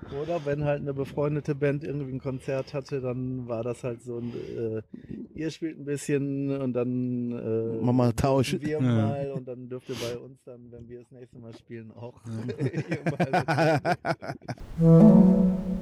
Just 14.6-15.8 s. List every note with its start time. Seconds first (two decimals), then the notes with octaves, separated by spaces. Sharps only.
14.78 E3
15.01 A3
15.09 F#3